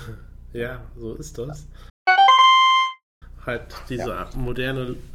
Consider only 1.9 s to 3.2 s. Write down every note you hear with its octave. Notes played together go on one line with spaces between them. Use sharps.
F#5
G5
C6
C6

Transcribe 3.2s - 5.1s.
halt diese ja. moderne,